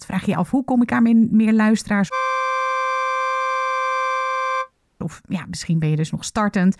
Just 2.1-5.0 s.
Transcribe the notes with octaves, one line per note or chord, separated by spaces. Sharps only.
C5 D6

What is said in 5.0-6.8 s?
Of ja, misschien ben je dus nog startend.